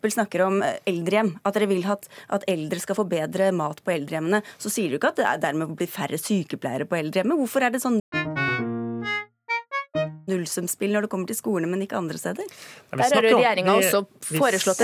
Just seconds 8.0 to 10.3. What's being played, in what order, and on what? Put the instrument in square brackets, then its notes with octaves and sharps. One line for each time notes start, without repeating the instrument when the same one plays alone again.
[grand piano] D#3 D#4 [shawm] F4
[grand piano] D#3 D#4
[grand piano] C#3 C#4 [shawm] F#4
[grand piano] B2 B3
A#2 A#3
[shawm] G#4
A#4
C#5
[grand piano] D#3 D#4 [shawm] D#5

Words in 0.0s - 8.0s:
snakker om eh, eldrehjem, at dere vil at, at eldre skal få bedre mat på eldrehjemmene, så sier du ikke at det dermed blir færre sykepleiere på eldrehjemmet. Hvorfor er det sånn